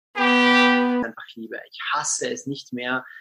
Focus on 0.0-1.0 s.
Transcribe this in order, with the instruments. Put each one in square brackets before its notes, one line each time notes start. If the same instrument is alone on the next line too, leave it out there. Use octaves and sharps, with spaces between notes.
[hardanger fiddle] B3 [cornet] G4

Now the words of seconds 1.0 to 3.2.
einfach liebe. Ich hasse es nicht mehr,